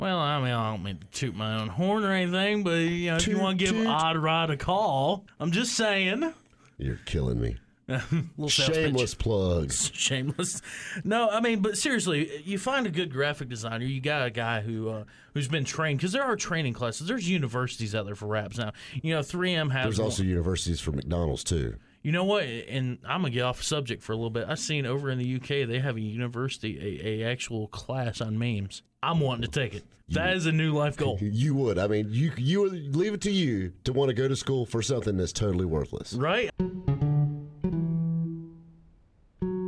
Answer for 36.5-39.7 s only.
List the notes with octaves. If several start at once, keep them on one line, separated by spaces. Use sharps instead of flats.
F#3
C#3
D3
F#3
E3
F#3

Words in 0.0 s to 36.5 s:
well, I mean, I don't mean to toot my own horn or anything, but you know, if you want to give. Odd Rod a call, I'm just saying. You're killing me. Little. Shameless plugs. shameless. No, I mean, but seriously, you find a good graphic designer. You got a guy who uh, who's been trained because there are training classes. There's universities out there for wraps now. You know, 3M has. There's one. also universities for McDonald's too. You know what? And I'm gonna get off subject for a little bit. I've seen over in the UK they have a university, a, a actual class on memes. I'm wanting to take it. That is a new life goal, You would. I mean, you you would leave it to you to want to go to school for something that's totally worthless. right?